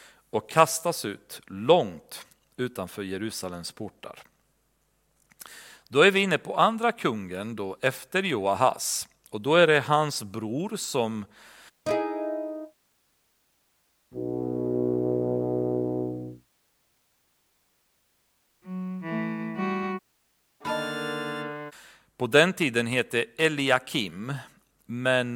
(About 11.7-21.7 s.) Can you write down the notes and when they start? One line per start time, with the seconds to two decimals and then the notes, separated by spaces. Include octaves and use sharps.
11.86 D#4 E4 G#4
14.13 B1 B2
18.64 F#3
19.04 E3 A3
19.56 G3 F#4
20.65 D3 D#3 A#3 D#5 A5 B5 F6 A6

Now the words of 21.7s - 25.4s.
på den tiden hette Eliakim. Men